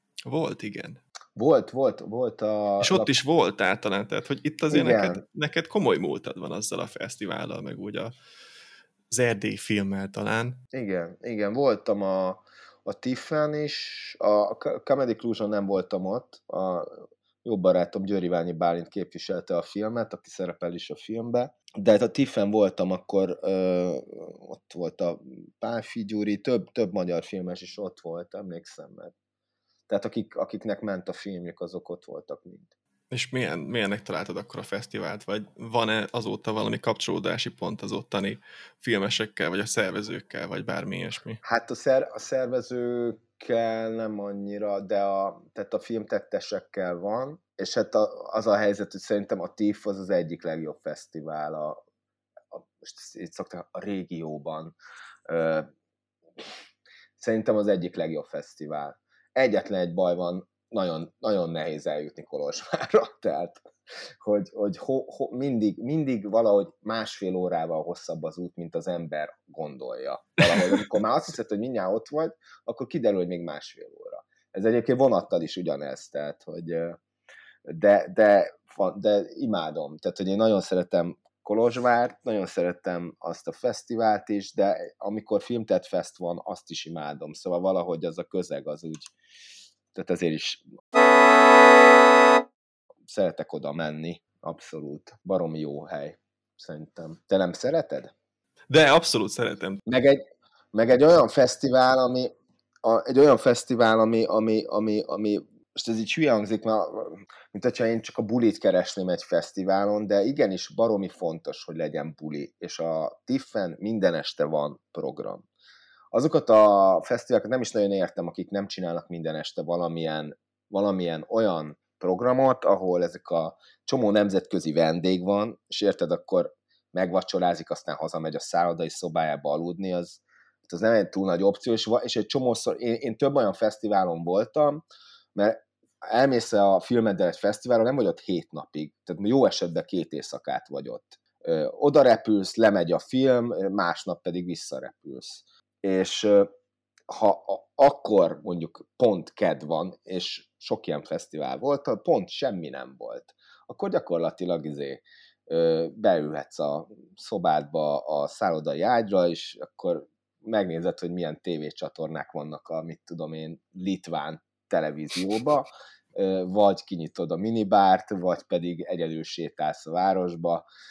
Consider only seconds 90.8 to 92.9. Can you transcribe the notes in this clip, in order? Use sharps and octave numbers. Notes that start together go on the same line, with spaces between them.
B3 C#4 A4 B4 E5 D#6